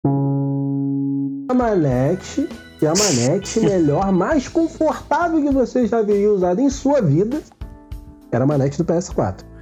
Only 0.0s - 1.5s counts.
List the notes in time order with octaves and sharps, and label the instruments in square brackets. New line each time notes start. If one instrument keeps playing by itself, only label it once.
[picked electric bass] C#3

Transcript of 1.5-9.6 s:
a manete, que a manete melhor, mais confortável que você já teria usado em sua vida, era a manete do PS4.